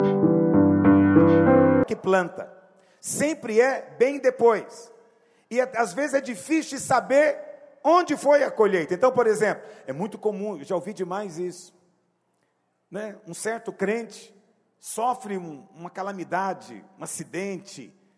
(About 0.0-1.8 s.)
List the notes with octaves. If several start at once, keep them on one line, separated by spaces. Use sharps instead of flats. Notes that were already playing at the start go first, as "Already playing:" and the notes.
Already playing: D3 G3 B3
E3
G2
G2
E3
C4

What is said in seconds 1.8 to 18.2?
que planta, sempre é bem depois. E às vezes é difícil saber Onde foi a colheita? Então, por exemplo, é muito comum, já ouvi demais isso. Né? Um certo crente sofre um, uma calamidade, um acidente,